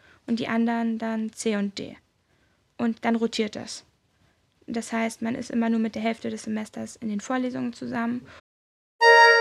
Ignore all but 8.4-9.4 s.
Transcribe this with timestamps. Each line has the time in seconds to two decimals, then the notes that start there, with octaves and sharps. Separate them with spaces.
9.02 A#4 C#5 D#5 A#5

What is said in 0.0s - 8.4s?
und die anderen dann C und D. Und dann rotiert das. Das heißt, man ist immer nur mit der Hälfte des Semesters in den Vorlesungen zusammen